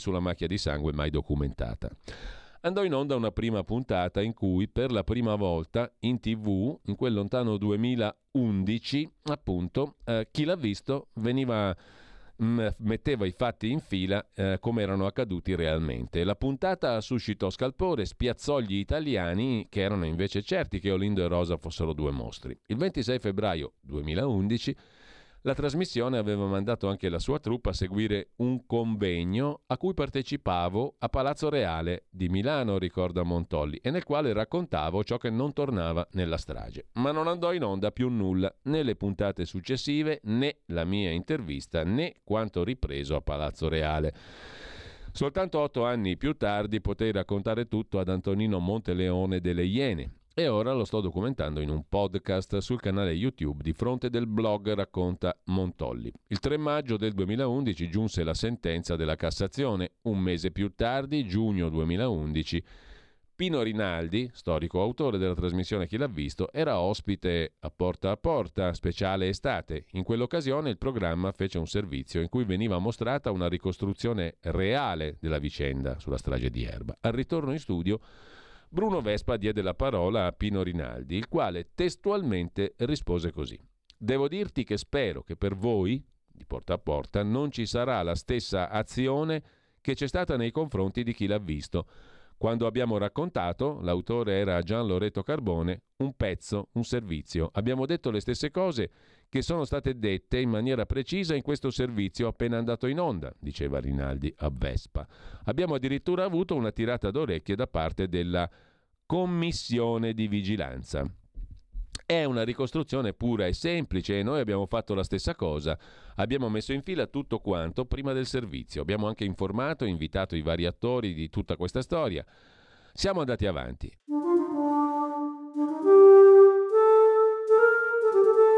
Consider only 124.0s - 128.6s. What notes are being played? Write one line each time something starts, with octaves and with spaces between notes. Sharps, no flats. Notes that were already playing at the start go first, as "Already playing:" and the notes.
D4
F4
D#4
D4
D4
D#4
G4
A4
A4
A#4
A4
G4
A4
A4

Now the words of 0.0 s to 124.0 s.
sulla macchia di sangue mai documentata andò in onda una prima puntata in cui per la prima volta in tv, in quel lontano 2011, appunto, eh, chi l'ha visto veniva mm, metteva i fatti in fila eh, come erano accaduti realmente. La puntata suscitò scalpore, spiazzò gli italiani che erano invece certi che Olindo e Rosa fossero due mostri. Il 26 febbraio 2011 la trasmissione aveva mandato anche la sua truppa a seguire un convegno a cui partecipavo a Palazzo Reale di Milano, ricorda Montolli, e nel quale raccontavo ciò che non tornava nella strage. Ma non andò in onda più nulla, né le puntate successive, né la mia intervista, né quanto ripreso a Palazzo Reale. Soltanto otto anni più tardi potei raccontare tutto ad Antonino Monteleone delle Iene, e ora lo sto documentando in un podcast sul canale YouTube di fronte del blog Racconta Montolli. Il 3 maggio del 2011 giunse la sentenza della Cassazione. Un mese più tardi, giugno 2011, Pino Rinaldi, storico autore della trasmissione Chi l'ha visto, era ospite a Porta a Porta, speciale estate. In quell'occasione il programma fece un servizio in cui veniva mostrata una ricostruzione reale della vicenda sulla strage di Erba. Al ritorno in studio Bruno Vespa diede la parola a Pino Rinaldi, il quale testualmente rispose così. Devo dirti che spero che per voi, di porta a porta, non ci sarà la stessa azione che c'è stata nei confronti di chi l'ha visto. Quando abbiamo raccontato, l'autore era Gian Loreto Carbone, un pezzo, un servizio. Abbiamo detto le stesse cose che sono state dette in maniera precisa in questo servizio appena andato in onda, diceva Rinaldi a Vespa. Abbiamo addirittura avuto una tirata d'orecchie da parte della Commissione di Vigilanza. È una ricostruzione pura e semplice e noi abbiamo fatto la stessa cosa. Abbiamo messo in fila tutto quanto prima del servizio. Abbiamo anche informato e invitato i vari attori di tutta questa storia. Siamo andati avanti,